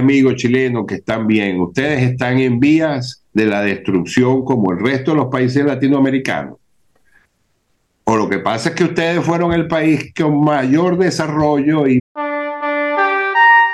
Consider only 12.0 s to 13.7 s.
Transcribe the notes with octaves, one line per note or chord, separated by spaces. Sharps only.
D4
D4
G4
A#5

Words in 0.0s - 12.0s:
amigo chileno, que están bien. Ustedes están en vías de la destrucción como el resto de los países latinoamericanos. O lo que pasa es que ustedes fueron el país con mayor desarrollo y